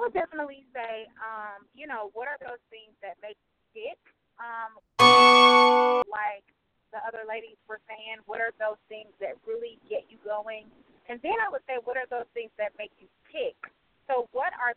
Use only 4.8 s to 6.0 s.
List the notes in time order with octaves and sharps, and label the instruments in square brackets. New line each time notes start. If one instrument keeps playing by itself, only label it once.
[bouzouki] B3 D4 [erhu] C#6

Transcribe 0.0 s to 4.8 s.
would definitely say, um, you know, what are those things that make you tick? Um,